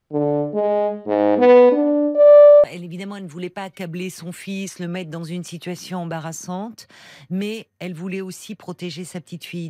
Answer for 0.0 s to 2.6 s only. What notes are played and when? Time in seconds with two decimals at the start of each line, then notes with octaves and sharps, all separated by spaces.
0.12 D3
0.54 G#3
1.07 G#2
1.38 B3
1.72 D4
2.15 D5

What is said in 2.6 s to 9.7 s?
Elle évidemment, elle ne voulait pas accabler son fils, le mettre dans une situation embarrassante, mais elle voulait aussi protéger sa petite fille.